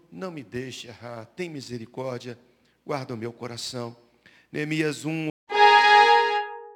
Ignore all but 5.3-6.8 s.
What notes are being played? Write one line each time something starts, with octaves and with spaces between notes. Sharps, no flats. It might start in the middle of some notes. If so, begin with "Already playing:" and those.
G#4 A#4 G#5 A#5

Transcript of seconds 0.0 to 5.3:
não me deixe errar, tem misericórdia, guarda o meu coração. Neemias 1,